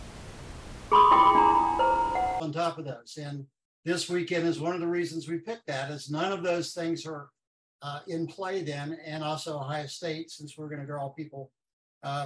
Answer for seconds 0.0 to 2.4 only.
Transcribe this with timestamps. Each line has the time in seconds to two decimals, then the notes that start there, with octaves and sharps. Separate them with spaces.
0.92 G#4 B5 C6 D#6
1.11 E4 F4 G5 D6 D#6
1.35 D4 A#5
1.79 C5 A#5
2.15 F#5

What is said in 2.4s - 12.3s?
on top of those. And this weekend is one of the reasons we picked that is none of those things are uh, in play then, and also Ohio State, since we're going to draw people uh,